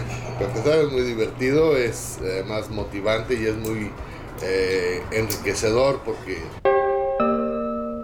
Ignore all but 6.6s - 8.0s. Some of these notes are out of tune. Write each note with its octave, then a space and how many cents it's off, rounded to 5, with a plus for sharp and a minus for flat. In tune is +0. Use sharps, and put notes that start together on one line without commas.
G4 +10 C#5 -45
A#3 +0 D5 +45 E6 -15